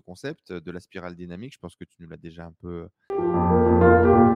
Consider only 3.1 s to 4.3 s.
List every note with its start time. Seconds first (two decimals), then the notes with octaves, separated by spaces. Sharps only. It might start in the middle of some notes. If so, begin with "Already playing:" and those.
Already playing: G4
3.18 F3
3.34 F2
3.50 A#3
3.66 F2
3.81 A#3 F4
3.97 A#3
4.05 G4
4.13 A#2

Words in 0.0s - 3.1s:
concept de la spirale dynamique. Je pense que tu nous l'as déjà un peu